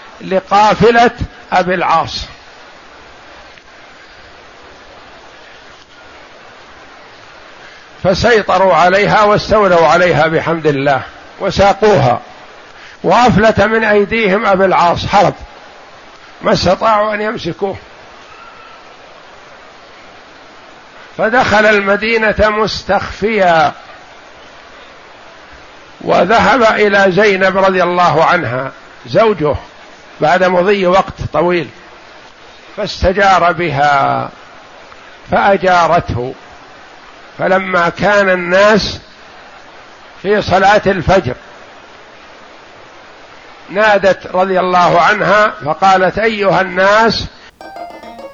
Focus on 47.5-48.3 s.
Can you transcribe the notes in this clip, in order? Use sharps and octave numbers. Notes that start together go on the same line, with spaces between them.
G5
F5
D4
A#3
C#5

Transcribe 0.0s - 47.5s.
لقافلة أبي العاص. فسيطروا عليها واستولوا عليها بحمد الله وساقوها. وأفلت من أيديهم أبي العاص. حرب. ما استطاعوا أن يمسكوه. فدخل المدينة مستخفيا. وذهب إلى زينب رضي الله عنها زوجه بعد مضي وقت طويل فاستجار بها فأجارته. فلما كان الناس في صلاة الفجر نادت رضي الله عنها فقالت أيها الناس